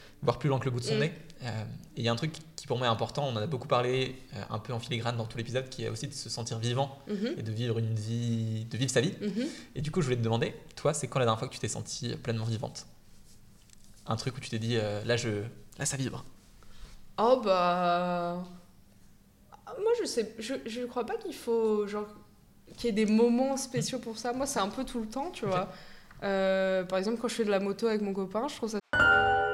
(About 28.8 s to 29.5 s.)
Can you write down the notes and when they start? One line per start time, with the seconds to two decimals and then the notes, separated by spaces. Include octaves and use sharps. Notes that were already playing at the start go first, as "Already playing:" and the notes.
28.93 F#6
28.99 G#4 B4 D5 G5 F6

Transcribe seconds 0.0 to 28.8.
voir plus loin que le bout de son Mm. nez. Euh, et il y a un truc qui pour moi est important, on en a beaucoup parlé euh, un peu en filigrane dans tout l'épisode, qui est aussi de se sentir vivant Mhm, et de vivre une vie, de vivre sa vie. mhm. Et du coup, je voulais te demander, toi, c'est quand la dernière fois que tu t'es sentie pleinement vivante? Un truc où tu t'es dit, là, je, là, ça vibre. Oh bah. Moi je sais, je, je crois pas qu'il faut genre qu'il y ait des moments spéciaux pour ça. Moi c'est un peu tout le temps, tu vois. Euh, par exemple quand je fais de la moto avec mon copain, je trouve ça